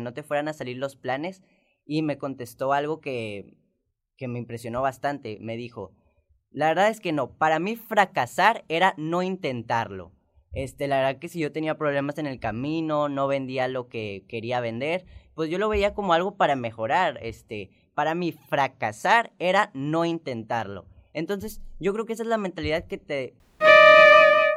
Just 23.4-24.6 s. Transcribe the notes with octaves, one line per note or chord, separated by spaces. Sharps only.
D5 D#5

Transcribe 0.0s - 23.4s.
no te fueran a salir los planes? Y me contestó algo que que me impresionó bastante. Me dijo, la verdad es que no, para mí fracasar era no intentarlo. Este, la verdad que si yo tenía problemas en el camino, no vendía lo que quería vender, pues yo lo veía como algo para mejorar. Este, para mí fracasar era no intentarlo. Entonces, yo creo que esa es la mentalidad que, te,